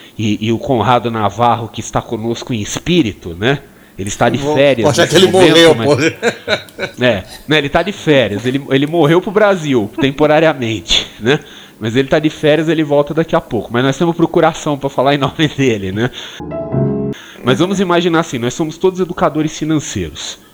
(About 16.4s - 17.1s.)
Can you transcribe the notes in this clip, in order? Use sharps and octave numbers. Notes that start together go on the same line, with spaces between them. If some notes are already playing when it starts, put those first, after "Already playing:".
Already playing: D#2 D3 F3 G#5
E5
C#2 C#3 F#3 E5